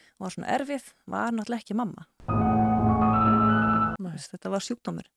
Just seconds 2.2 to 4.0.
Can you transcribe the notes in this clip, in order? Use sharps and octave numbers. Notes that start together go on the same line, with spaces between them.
A1 A2 G#3 D#6
F#5
F#5
F#5
A1 A2 G#3
C#6
D#6
E6
A1 A2 G#3 E6
E6
F#6
E6
E3 E6